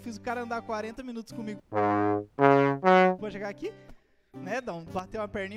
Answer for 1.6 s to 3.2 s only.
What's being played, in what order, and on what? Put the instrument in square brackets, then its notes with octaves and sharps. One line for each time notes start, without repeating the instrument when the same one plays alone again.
[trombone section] G#2
C#3
F#3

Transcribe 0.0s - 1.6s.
fiz o cara andar 40 minutos comigo